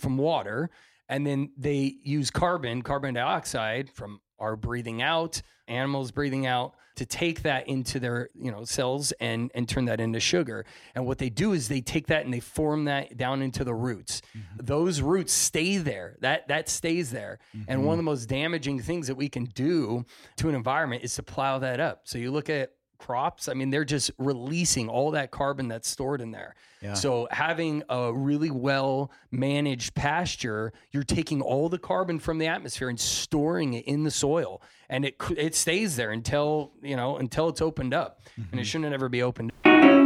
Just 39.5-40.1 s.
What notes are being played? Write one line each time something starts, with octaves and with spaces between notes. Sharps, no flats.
D#4 F#4
C#4 E4